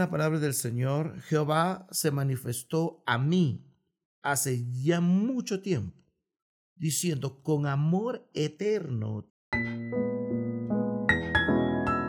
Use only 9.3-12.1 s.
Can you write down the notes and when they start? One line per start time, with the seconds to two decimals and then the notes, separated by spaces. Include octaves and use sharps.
9.53 A#2 B6
9.92 G#3 B3
10.30 A#2
10.70 G#3 B3
11.09 E2 A#6
11.35 G#6
11.48 B2 G#3 C#4 E4
11.87 E6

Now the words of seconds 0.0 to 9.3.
la palabra del Señor, Jehová se manifestó a mí hace ya mucho tiempo, diciendo, con amor eterno